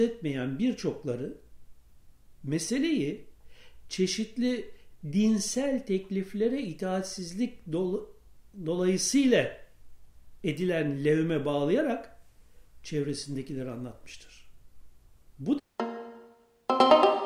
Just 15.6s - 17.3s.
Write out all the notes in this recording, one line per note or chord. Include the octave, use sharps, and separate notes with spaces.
A#3
C4
C4
D#4
G4